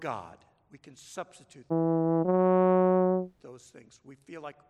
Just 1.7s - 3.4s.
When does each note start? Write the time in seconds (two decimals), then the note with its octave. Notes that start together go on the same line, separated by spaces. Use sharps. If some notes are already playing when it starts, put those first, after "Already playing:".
Already playing: E3
2.25 F#3